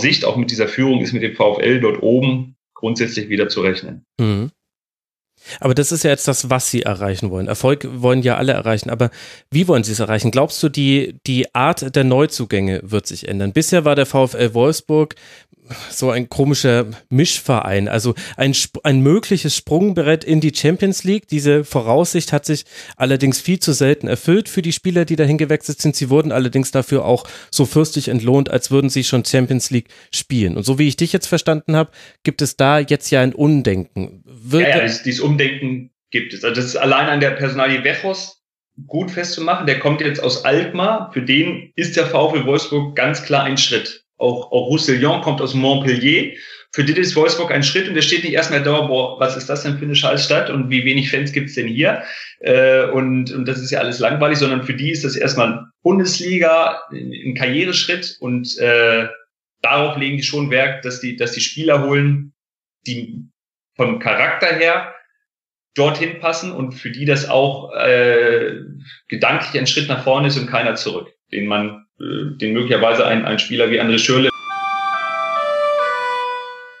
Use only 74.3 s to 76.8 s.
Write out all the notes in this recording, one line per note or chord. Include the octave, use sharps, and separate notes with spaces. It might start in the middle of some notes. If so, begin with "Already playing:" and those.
Already playing: D6
G5
E5
D5
B4 B5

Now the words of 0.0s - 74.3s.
Sicht, auch mit dieser Führung, ist mit dem VfL dort oben grundsätzlich wieder zu rechnen. Mhm. Aber das ist ja jetzt das, was sie erreichen wollen. Erfolg wollen ja alle erreichen. Aber wie wollen sie es erreichen? Glaubst du, die, die Art der Neuzugänge wird sich ändern? Bisher war der VfL Wolfsburg so ein komischer Mischverein, also ein, ein mögliches Sprungbrett in die Champions League. Diese Voraussicht hat sich allerdings viel zu selten erfüllt für die Spieler, die dahin gewechselt sind. Sie wurden allerdings dafür auch so fürstlich entlohnt, als würden sie schon Champions League spielen. Und so wie ich dich jetzt verstanden habe, gibt es da jetzt ja ein Undenken. Wird ja, ja dieses Umdenken gibt es. Also das ist allein an der Personalie Wechos gut festzumachen. Der kommt jetzt aus Alkmaar. Für den ist der VfL Wolfsburg ganz klar ein Schritt auch, auch Roussillon kommt aus Montpellier. Für die ist Wolfsburg ein Schritt und der steht nicht erstmal da, boah, was ist das denn für eine Scheißstadt und wie wenig Fans gibt's denn hier? Äh, und, und das ist ja alles langweilig, sondern für die ist das erstmal Bundesliga, ein Karriereschritt und äh, darauf legen die schon Werk, dass die, dass die Spieler holen, die vom Charakter her dorthin passen und für die das auch äh, gedanklich ein Schritt nach vorne ist und keiner zurück, den man äh, den möglicherweise ein, ein Spieler wie André Schürle